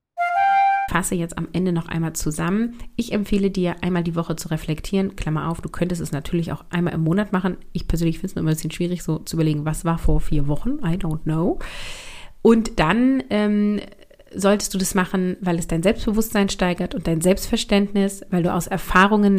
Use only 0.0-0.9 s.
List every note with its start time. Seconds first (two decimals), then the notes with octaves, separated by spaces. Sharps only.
0.18 F5
0.35 G5